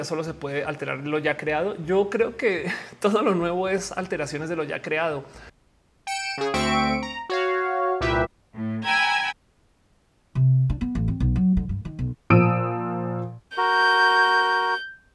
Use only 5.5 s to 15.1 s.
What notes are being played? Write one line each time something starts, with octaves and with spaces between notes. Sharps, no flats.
G5 C#7 D7 E7
C#3 G#4
D2 C4 E5 C#6 D7
A#5
F#4 C#5 F5
C2 A#2 G4 B4 E5
A2
G5 G#5 A#5 B5 E6 G#6
C3
D4
B3
A1
C4
B1
F#3
D3
G2
D#3
B1
A#2 F3 D#6 E6 D7 D#7
F#4 A#4 G6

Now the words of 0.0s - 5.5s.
ya solo se puede alterar lo ya creado? Yo creo que todo lo nuevo es alteraciones de lo ya creado